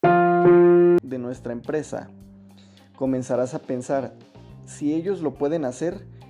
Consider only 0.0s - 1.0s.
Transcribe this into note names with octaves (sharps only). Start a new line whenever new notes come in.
F3 F4
F3